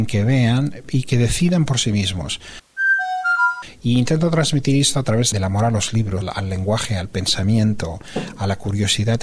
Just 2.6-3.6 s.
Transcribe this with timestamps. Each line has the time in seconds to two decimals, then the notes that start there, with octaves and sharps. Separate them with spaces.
2.78 G6
2.99 F#5
3.24 F6
3.38 B5